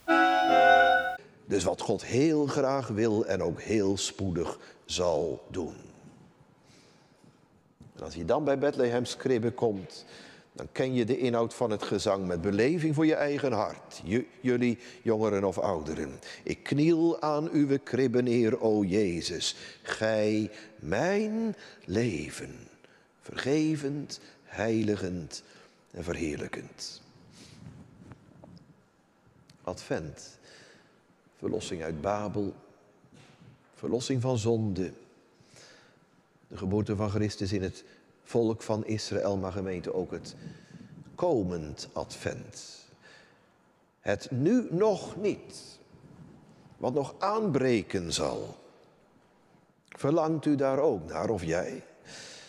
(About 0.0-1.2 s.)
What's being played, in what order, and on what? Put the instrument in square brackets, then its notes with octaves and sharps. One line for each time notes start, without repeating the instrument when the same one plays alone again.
[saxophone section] C#4 E4 [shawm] F#5
[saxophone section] E2 C4 F5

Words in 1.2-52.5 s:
Dus wat God heel graag wil en ook heel spoedig zal doen. En als je dan bij Bethlehem's kribbe komt, dan ken je de inhoud van het gezang met beleving voor je eigen hart. jullie jongeren of ouderen. Ik kniel aan uw kribben, Heer, o Jezus. Gij mijn leven, vergevend, heiligend en verheerlijkend. Advent, verlossing uit Babel, verlossing van zonde, de geboorte van Christus in het volk van Israël, maar gemeente ook het komend advent. Het nu nog niet, wat nog aanbreken zal. Verlangt u daar ook naar, of jij?